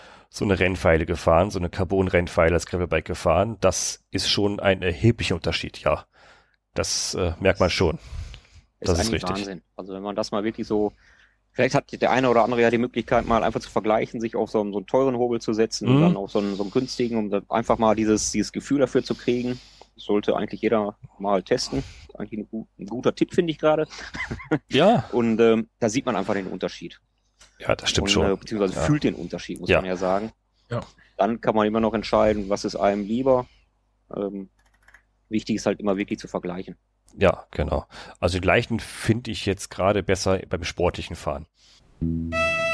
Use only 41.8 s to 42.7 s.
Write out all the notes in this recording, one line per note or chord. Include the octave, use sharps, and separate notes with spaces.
E2
E5